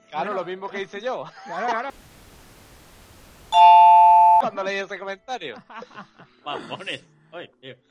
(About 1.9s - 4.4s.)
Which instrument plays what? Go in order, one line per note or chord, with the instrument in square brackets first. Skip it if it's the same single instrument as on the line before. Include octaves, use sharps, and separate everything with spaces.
[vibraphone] F5 A5